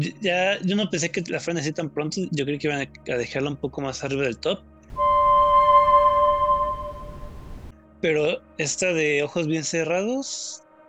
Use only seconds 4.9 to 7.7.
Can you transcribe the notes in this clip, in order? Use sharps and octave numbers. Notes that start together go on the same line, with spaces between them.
D5 C6